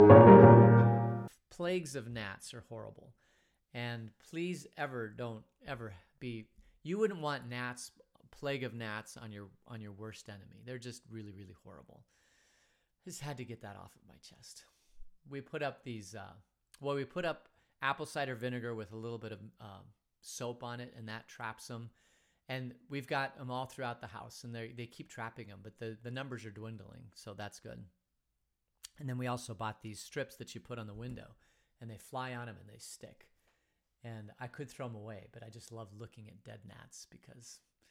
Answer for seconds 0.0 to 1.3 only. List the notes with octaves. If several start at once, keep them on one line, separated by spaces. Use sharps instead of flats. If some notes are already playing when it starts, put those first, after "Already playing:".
Already playing: G#2
A#2 C#5
G3 A#4
A#2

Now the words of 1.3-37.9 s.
plagues of gnats are horrible. And please ever don't ever be you wouldn't want gnats plague of gnats on your on your worst enemy. They're just really really horrible. I just had to get that off of my chest. We put up these uh, well we put up apple cider vinegar with a little bit of uh, soap on it and that traps them and we've got them all throughout the house and they they keep trapping them but the the numbers are dwindling so that's good and then we also bought these strips that you put on the window and they fly on them and they stick and i could throw them away but i just love looking at dead gnats because